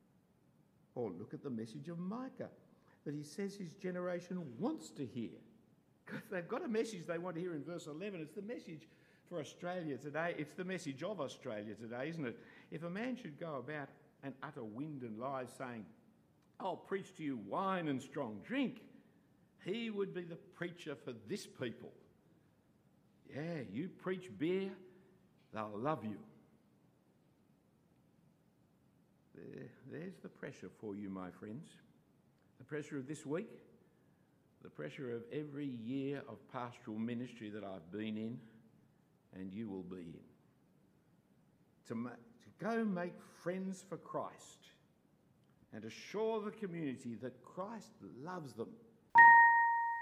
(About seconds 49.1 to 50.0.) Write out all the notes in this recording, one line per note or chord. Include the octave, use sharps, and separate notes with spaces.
A#5 A#6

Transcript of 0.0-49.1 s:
Or look at the message of Micah that he says his generation wants to hear. They've got a message they want to hear in verse 11. It's the message for Australia today. It's the message of Australia today, isn't it? If a man should go about and utter wind and lies, saying, I'll preach to you wine and strong drink, he would be the preacher for this people. Yeah, you preach beer, they'll love you. There, there's the pressure for you, my friends. The pressure of this week, the pressure of every year of pastoral ministry that I've been in and you will be in. to, ma- to go make friends for Christ and assure the community that Christ loves them